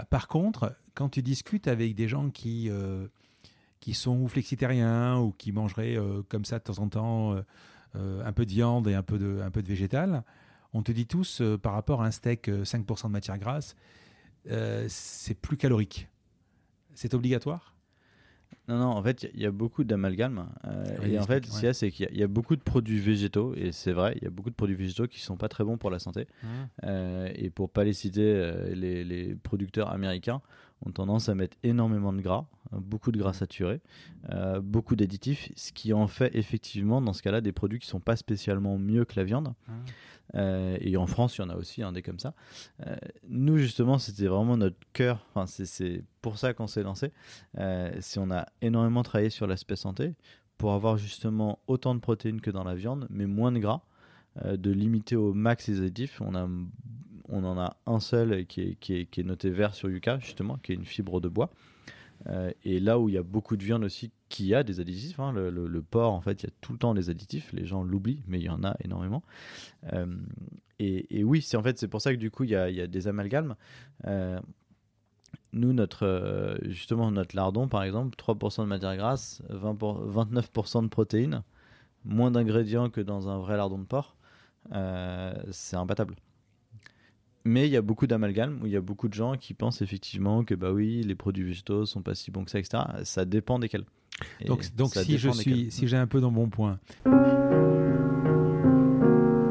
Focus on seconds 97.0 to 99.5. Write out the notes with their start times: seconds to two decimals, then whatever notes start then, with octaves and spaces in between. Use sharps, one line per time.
97.06 C4
97.12 C3 C#4
97.50 D#3 F#3
97.88 C3
98.25 D#3 F#3
98.64 C3 C4
99.01 D#3 F#3 A#3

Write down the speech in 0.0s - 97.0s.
Par contre, quand tu discutes avec des gens qui qui sont ou flexitariens ou qui mangeraient comme ça de temps en temps euh, un peu de viande et un peu de, un peu de végétal, on te dit tous, euh, par rapport à un steak 5% euh, de matière grasse, c'est plus calorique. C'est obligatoire? Non, non, en fait, il y, a beaucoup d'amalgame. et en fait, ce qu'il y a, c'est qu'il y, a beaucoup de produits végétaux, et c'est vrai, il y a beaucoup de produits végétaux qui sont pas très bons pour la santé. Mmh. et pour pas les citer, les, les, producteurs américains ont tendance à mettre énormément de gras, beaucoup de gras saturés, euh, beaucoup d'additifs, ce qui en fait effectivement dans ce cas-là des produits qui sont pas spécialement mieux que la viande. Ah. Euh, et en France, il y en a aussi un des comme ça. Euh, nous justement, c'était vraiment notre cœur. Enfin, c'est pour ça qu'on s'est lancé. si on a énormément travaillé sur l'aspect santé pour avoir justement autant de protéines que dans la viande, mais moins de gras. de limiter au max les additifs. On a on en a un seul qui est, qui est, noté vert sur Yuka, justement, qui est une fibre de bois. Euh, et là où il y a beaucoup de viande aussi qui a des additifs, hein, le, porc en fait il y a tout le temps des additifs, les gens l'oublient, mais il y en a énormément. Euh, et, oui, c'est en fait c'est pour ça que du coup il y a, des amalgames. Euh, nous, notre, justement, notre lardon, par exemple, 3% de matière grasse, 20 29% de protéines, moins d'ingrédients que dans un vrai lardon de porc, c'est imbattable. Mais il y a beaucoup d'amalgames où il y a beaucoup de gens qui pensent effectivement que bah oui, les produits végétaux sont pas si bons que ça, etc. Ça dépend desquels. donc, donc si je suis, si j'ai un peu dans mon point,